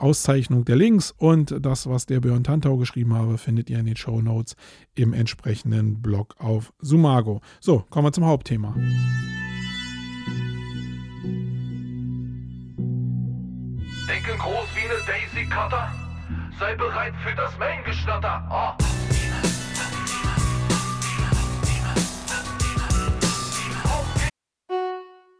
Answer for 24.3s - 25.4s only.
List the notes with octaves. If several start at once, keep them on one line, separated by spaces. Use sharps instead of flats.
F#4